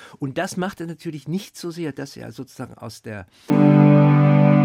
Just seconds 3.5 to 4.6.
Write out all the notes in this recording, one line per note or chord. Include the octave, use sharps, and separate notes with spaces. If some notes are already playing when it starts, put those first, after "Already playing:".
Already playing: D3 G3 B3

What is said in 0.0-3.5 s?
Und das macht er natürlich nicht so sehr, dass er sozusagen aus der,